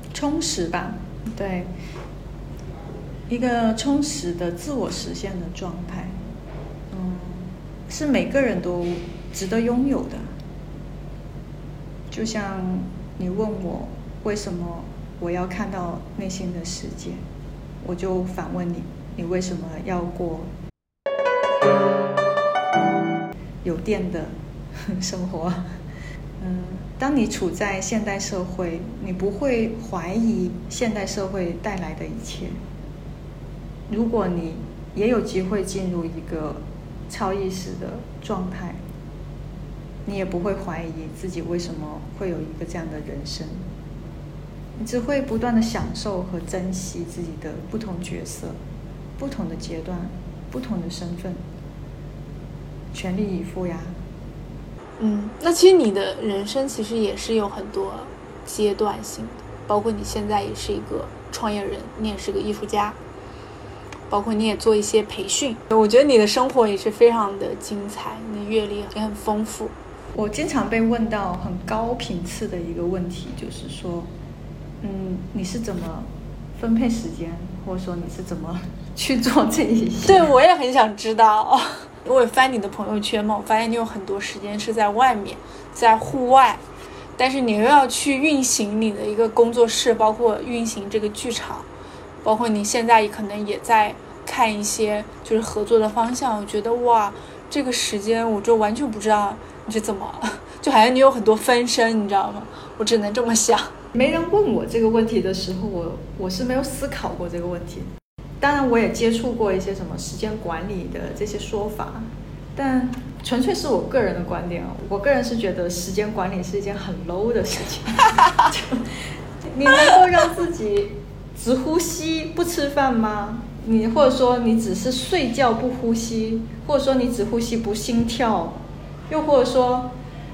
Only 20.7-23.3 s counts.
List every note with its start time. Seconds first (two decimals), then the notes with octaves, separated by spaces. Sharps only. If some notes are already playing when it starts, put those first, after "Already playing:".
21.06 C#5
21.19 C#5
21.25 B4
21.43 C#5
21.62 C#3 G3 C#4 D5
22.17 D5
22.37 D5
22.55 F#5
22.73 A2 E3 G3 D4 F#5